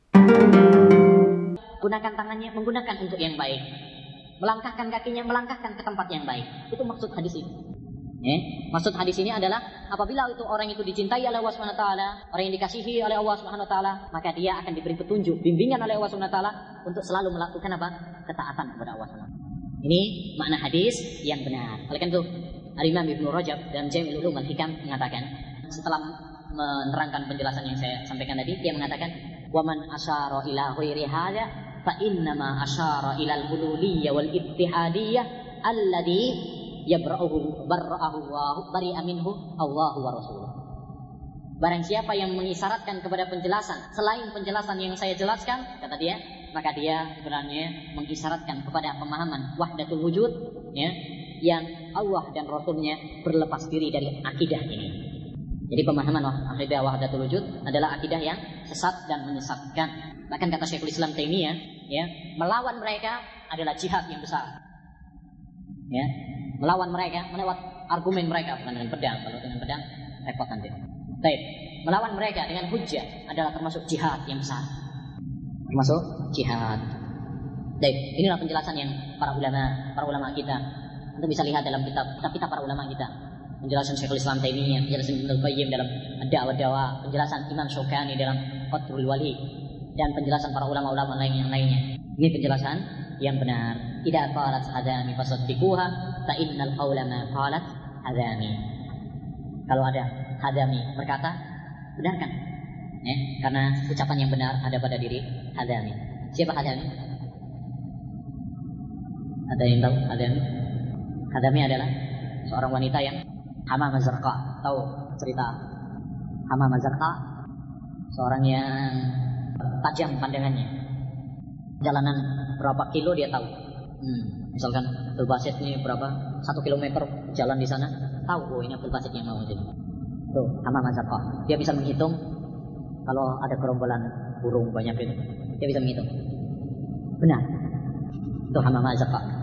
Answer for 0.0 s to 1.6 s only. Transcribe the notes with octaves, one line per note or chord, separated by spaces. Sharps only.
G2 G3
A#3
G2
G#3
F3 G3
G#2
F3